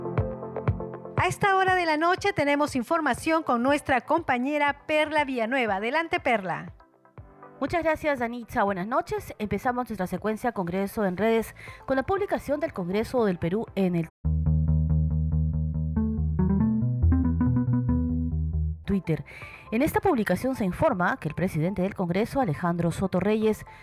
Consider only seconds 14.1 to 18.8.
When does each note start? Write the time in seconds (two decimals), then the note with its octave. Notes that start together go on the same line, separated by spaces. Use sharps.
14.25 D#2
14.46 D#2
14.68 D#2
14.90 D#2
15.11 D#2
15.32 D#2
15.53 D#2
15.74 D#2
15.96 D#2 A3
16.17 D#2
16.39 D#2 F#3
16.49 G3
16.60 B2 A3
16.82 B2
17.02 E2
17.12 C4
17.24 E2 B3
17.41 B3
17.46 B2
17.56 B3
17.67 B2
17.73 B3
17.88 D#2 B3
18.09 D#2
18.32 D#2
18.53 D#2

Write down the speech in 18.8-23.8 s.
Twitter. En esta publicación se informa que el presidente del Congreso, Alejandro Soto Reyes,